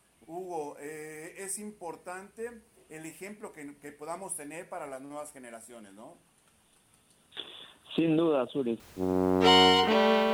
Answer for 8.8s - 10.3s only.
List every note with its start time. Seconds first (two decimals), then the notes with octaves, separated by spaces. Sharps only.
8.98 F#2
9.42 A#4 F#5 C6
9.85 G3 A3